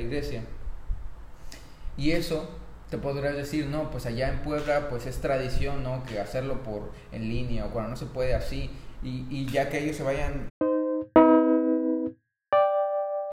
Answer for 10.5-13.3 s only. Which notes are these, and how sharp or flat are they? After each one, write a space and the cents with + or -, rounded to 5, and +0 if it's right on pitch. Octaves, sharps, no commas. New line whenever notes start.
D#4 +0 C5 -25
C4 -20 D#4 +45 B4 +0
D5 +0 G5 +0